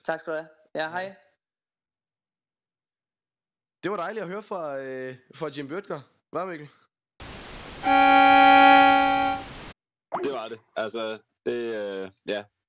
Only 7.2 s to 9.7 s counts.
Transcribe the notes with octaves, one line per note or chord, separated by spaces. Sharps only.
C#4 G5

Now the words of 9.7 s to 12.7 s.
Det var det. Altså, det, øh, ja,